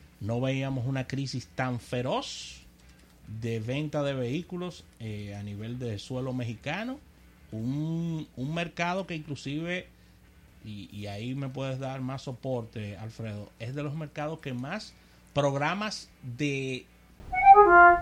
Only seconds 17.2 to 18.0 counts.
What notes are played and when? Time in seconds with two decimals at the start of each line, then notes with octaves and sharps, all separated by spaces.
17.30 F#5
17.42 G5
17.53 G#4
17.64 F4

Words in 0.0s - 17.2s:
no veíamos una crisis tan feroz de venta de vehículos eh, a nivel de suelo mexicano. Un, un mercado que inclusive, y, y ahí me puedes dar más soporte, Alfredo, es de los mercados que más programas de,